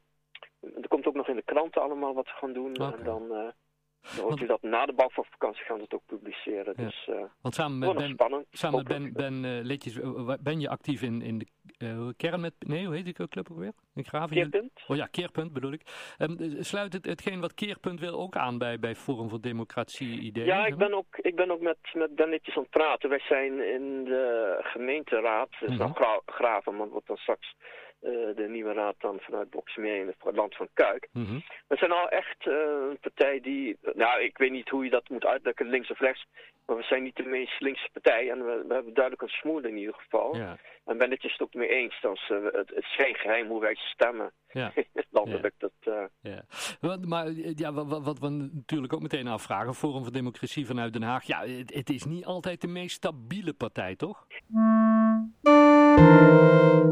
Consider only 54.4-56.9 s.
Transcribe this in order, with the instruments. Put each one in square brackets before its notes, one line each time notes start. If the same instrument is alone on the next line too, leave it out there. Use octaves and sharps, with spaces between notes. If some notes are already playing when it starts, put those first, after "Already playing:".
[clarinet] A3
[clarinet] D4 [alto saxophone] D5
[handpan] D#3 E3 A#4 [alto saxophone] C5